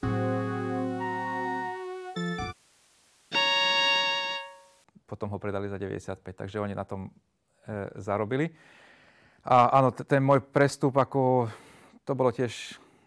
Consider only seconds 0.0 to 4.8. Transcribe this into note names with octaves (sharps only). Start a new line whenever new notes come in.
A2 F#3 C4 F#4 G#4
A#5
F3 A4 A6
D1 F2 F#5 D6
C#5 A#5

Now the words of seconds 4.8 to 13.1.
potom ho predali za 95, takže oni na tom e, zarobili. A áno, ten môj prestup, ako to bolo tiež